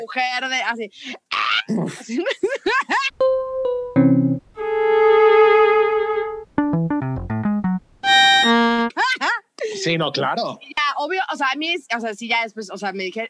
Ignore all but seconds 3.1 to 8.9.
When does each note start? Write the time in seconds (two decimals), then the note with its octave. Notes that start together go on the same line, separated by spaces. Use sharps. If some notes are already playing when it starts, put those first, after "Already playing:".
3.21 C5
3.65 B4
3.96 C3 E3 C4 C#4
4.60 G#4 A4
6.58 D4
6.73 E3
6.90 D4
7.02 C3
7.16 F1
7.30 A2
7.45 G#3
7.64 F#3
8.05 G5 A#6
8.45 A#3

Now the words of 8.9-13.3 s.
Sí, no, claro. ya, obvio, o sea, a mí, o sea, sí, ya después, o sea, me dijeron,